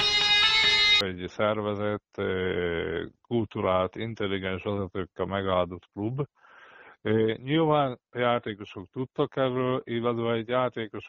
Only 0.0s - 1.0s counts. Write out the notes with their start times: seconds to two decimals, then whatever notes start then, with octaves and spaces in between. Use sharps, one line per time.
0.01 G#4
0.22 G#4
0.44 A4
0.64 G#4